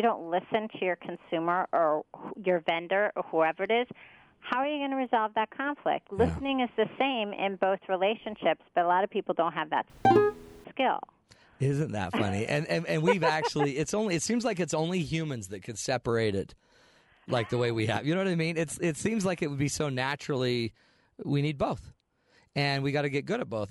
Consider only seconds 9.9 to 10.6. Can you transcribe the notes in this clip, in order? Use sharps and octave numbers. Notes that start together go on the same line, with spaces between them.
G5
F4
G#4